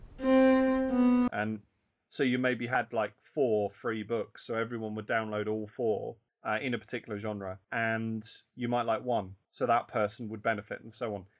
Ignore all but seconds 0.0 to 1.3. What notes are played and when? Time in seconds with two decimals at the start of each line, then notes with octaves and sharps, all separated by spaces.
0.22 C4
0.92 B3